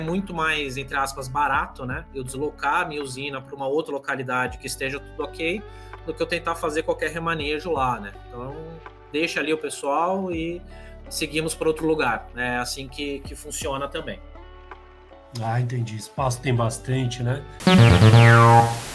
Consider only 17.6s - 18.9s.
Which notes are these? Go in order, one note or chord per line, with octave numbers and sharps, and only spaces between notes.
F#3
A#2
F2
A2
A#2